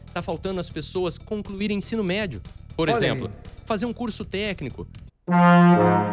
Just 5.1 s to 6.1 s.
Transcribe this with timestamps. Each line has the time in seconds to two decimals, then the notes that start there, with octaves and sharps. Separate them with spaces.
5.29 F3
5.75 G#2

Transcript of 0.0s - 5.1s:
Tá faltando as pessoas concluírem ensino médio. Por Olha exemplo, aí. fazer um curso técnico.